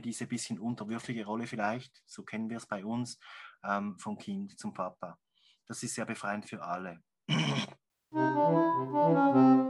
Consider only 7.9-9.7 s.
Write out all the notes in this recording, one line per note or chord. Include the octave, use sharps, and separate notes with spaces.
C3 D#4
D4
E3
E4
C3
D4
E3
C#4
C3 C4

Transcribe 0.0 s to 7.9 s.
diese bisschen unterwürfige Rolle vielleicht, so kennen wir es bei uns, ähm, vom Kind zum Papa. Das ist sehr befreiend für alle.